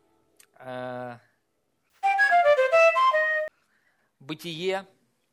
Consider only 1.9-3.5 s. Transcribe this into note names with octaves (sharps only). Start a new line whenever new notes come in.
G5
G#6
F5
D5
C5
E5
C6
D#5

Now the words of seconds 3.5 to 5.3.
Бытие,